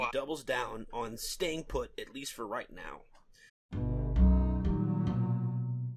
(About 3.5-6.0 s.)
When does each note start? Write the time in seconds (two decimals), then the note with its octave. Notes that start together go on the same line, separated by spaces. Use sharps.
3.73 G1 B2
4.16 B1 F#2 D#4
4.65 A#2 D#3 F#3 G3
5.07 B2